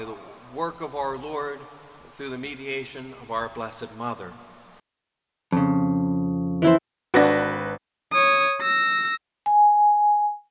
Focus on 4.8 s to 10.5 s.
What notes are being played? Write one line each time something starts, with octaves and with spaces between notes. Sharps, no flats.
F2 C#3
E3 E4 C5
G#1 D4 F#4 B4 A#6
C#5 D#6
E6 A#6
G#5